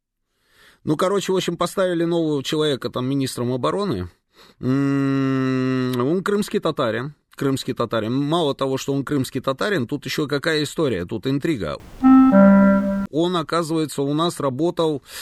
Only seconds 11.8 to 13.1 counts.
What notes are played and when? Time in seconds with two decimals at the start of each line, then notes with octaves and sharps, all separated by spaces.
12.03 C4
12.32 G3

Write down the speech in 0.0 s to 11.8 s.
Ну, короче, в общем, поставили нового человека там министром обороны. М-м, он крымский татарин. Крымский татарин. Мало того, что он крымский татарин, тут еще какая история, тут интрига.